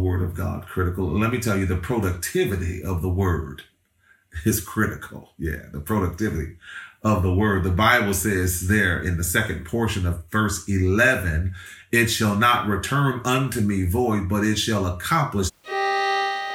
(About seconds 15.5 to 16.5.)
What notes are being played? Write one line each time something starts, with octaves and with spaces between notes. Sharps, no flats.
G4 D#5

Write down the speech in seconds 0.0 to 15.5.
word of God critical, let me tell you, the productivity of the word is critical. Yeah, the productivity of the word. The Bible says there in the second portion of verse 11, it shall not return unto me void, but it shall accomplish